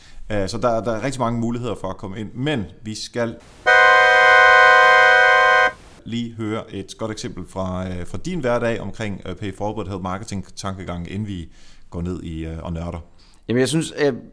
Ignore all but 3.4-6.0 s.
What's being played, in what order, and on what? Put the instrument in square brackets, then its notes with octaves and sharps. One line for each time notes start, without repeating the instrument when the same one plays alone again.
[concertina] B4 C5 D#5 F#5 C6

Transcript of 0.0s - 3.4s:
Øh, så der, der er rigtig mange muligheder for at komme ind, men vi skal